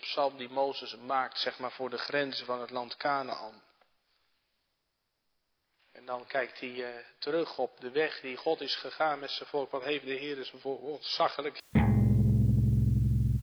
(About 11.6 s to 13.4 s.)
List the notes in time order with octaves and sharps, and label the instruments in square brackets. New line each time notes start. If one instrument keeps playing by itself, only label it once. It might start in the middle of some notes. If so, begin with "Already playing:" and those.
[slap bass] C2 F#2 A2 G#3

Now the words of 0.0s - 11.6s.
psalm die Mozes maakt, zeg maar, voor de grenzen van het land Canaan. En dan kijkt hij uh, terug op de weg die God is gegaan met zijn volk. Wat heeft de Heer zijn volk ontzaglijk